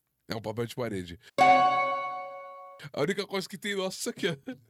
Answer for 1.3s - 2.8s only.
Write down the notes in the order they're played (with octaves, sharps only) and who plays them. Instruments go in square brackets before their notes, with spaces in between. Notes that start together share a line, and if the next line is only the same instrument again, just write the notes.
[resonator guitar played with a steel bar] C#5 F#5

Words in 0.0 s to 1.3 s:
É um papel de parede.